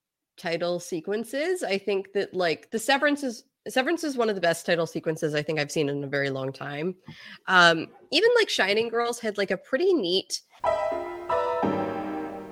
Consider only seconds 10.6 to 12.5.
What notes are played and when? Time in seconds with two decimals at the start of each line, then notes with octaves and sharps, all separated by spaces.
10.64 D#5 E5 G5 B5
10.92 F4
11.29 B4 D5 E5 A#5 B5 E6
11.62 G#1 D#3 F#3 G3 A#3 G5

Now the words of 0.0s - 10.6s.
title sequences. I think that like the severance is Severance is one of the best title sequences I think I've seen in a very long time. Um, even like Shining Girls had like a pretty neat